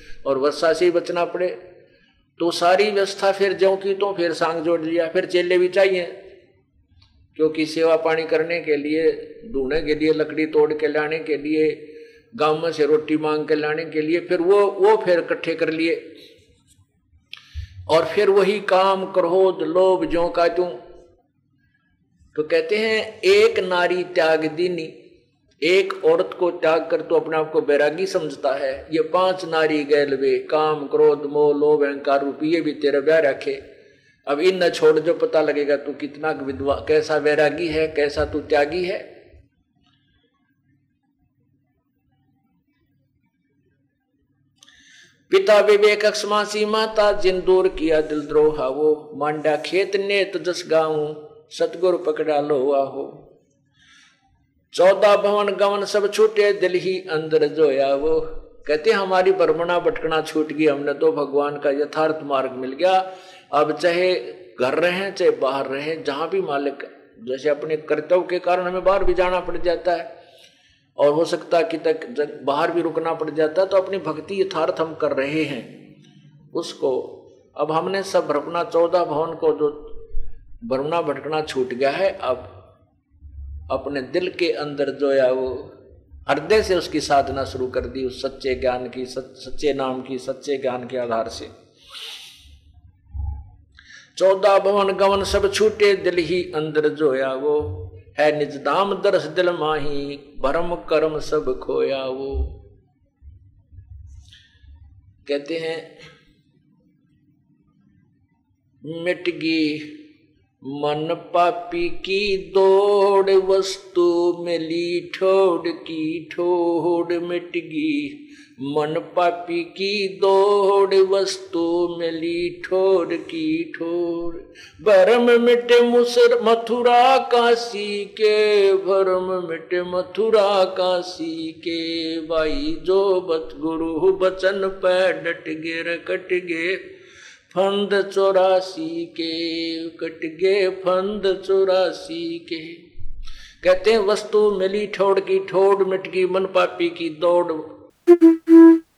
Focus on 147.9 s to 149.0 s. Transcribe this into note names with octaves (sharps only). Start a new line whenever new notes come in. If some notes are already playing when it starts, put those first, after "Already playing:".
F4
E4
E4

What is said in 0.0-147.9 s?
और वर्षा से ही बचना पड़े। तो सारी व्यवस्था फिर ज्यो की तो फिर सांग जोड़ लिया, फिर चेले भी चाहिए। क्योंकि सेवा पानी करने के लिए ढूँढने के लिए, लकड़ी तोड़ के लाने के लिए, गाँव में से रोटी मांग के लाने के लिए, फिर वो वो फिर इकट्ठे कर लिए। और फिर वही काम, क्रोध, लोभ जो का तू तो कहते हैं, एक नारी त्याग दीनी, एक औरत को त्याग कर तो अपने आप को बैरागी समझता है। ये पाँच नारी गैल वे काम, क्रोध, मोह, लोभ, अहंकार रुपये भी तेरे ब्याह रखे। अब इन न छोड़ जो पता लगेगा तू कितना विधवा, कैसा वैरागी है, कैसा तू त्यागी है। पिता विवेक अक्षमासी माता जिन दूर किया दिल द्रोहा, वो मांडा खेत ने जस गाऊ। सतगुरु पकड़ा लो हो। चौदह भवन गवन सब छूटे, दिल ही अंदर जोया वो। कहते, हमारी बरमना भटकना छूट गई, हमने तो भगवान का यथार्थ मार्ग मिल गया। अब चाहे घर रहे, चाहे बाहर रहे, जहाँ भी मालिक, जैसे अपने कर्तव्य के कारण हमें बाहर भी जाना पड़ जाता है। और हो सकता है कि तक बाहर भी रुकना पड़ जाता है तो अपनी भक्ति यथार्थ हम कर रहे हैं। उसको, अब हमने सब भ्रमणा चौदह भवन को जो भ्रमणा भटकना छूट गया है। अब अपने दिल के अंदर जो है वो हृदय से उसकी साधना शुरू कर दी उस सच्चे ज्ञान की सच्चे नाम की, सच्चे ज्ञान के आधार से। चौदह भवन गवन सब छूटे, दिल ही अंदर जो जोया वो है निज दाम दरस दिल माही, भरम कर्म सब खोया वो। कहते हैं मिट गई मन पापी की दौड़, वस्तु मिली ठोड़ की ठोड़ मिट गई मन पापी की दौड़, वस्तु मिली ठोर की ठोर भरम मिटे मुसर मथुरा काशी के, भरम मिटे मथुरा काशी के। भाई जो बत गुरु बचन पे डट गे कट गे। फंद चौरासी के, कट गे फंद चौरासी के। कहते हैं, वस्तु मिली ठोड़ की ठोड़, मिट गई मन पापी की दौड़।